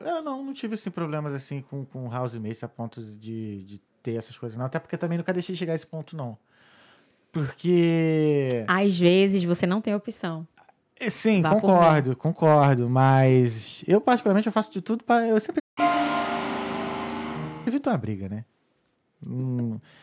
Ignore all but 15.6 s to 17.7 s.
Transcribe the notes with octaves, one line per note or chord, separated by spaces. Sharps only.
D#2 C3 D4 F5 C6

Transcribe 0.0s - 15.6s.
Eu não, não tive assim, problemas assim com, com housemates a ponto de, de ter essas coisas, não. Até porque também nunca deixei chegar a esse ponto, não. Porque. Às vezes você não tem opção. É, Sim, Vá concordo, concordo, mas eu particularmente eu faço de tudo para eu sempre